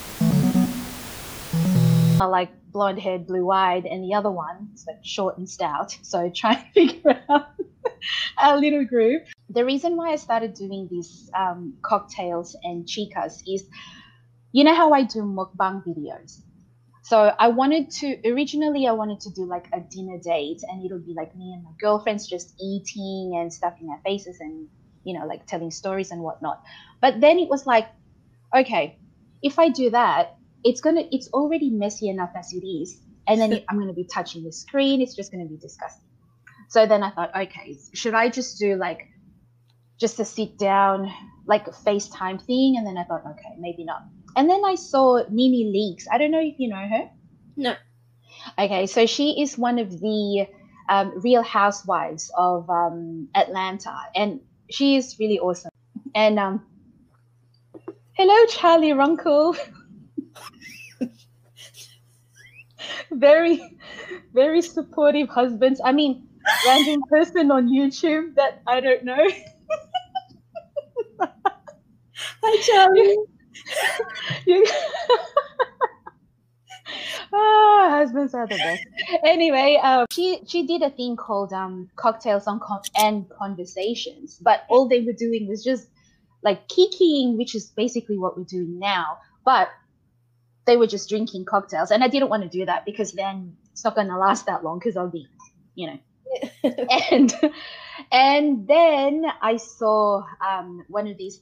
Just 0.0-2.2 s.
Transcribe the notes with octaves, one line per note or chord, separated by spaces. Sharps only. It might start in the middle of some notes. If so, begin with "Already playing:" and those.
E3 A3
D3 F#3
F#3 B3
F#3 B3
E3
F#3
B2 E3